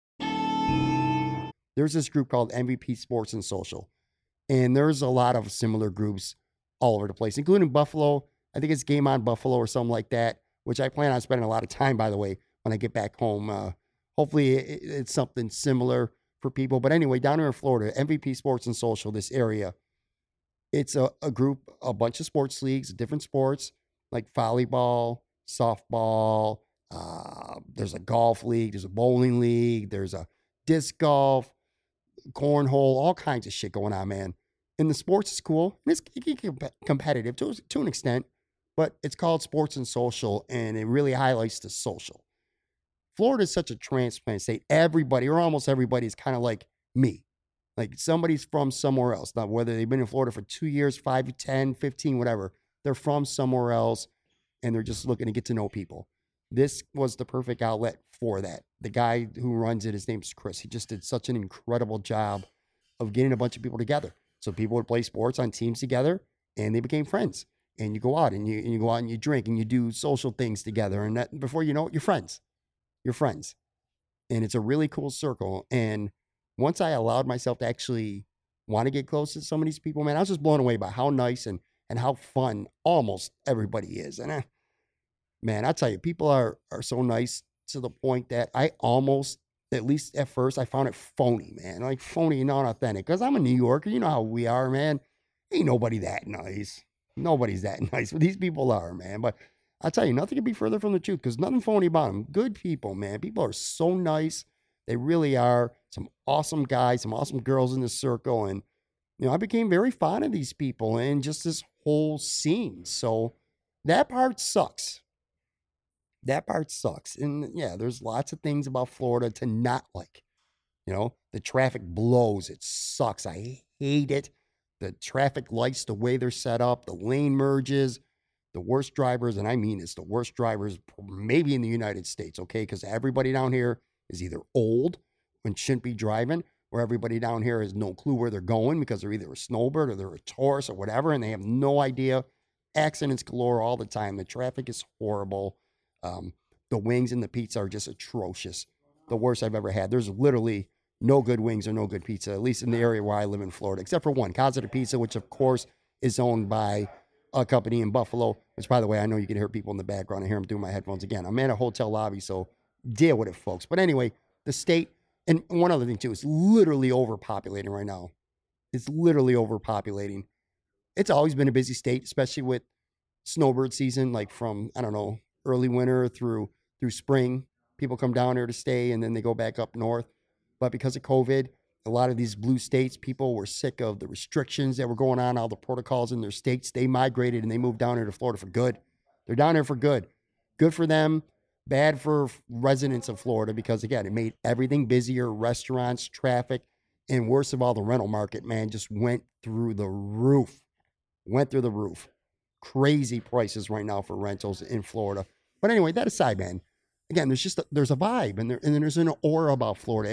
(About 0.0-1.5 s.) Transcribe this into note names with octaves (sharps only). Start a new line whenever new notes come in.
D#1 A4
G2 C3 E3 D#4 A5 D#7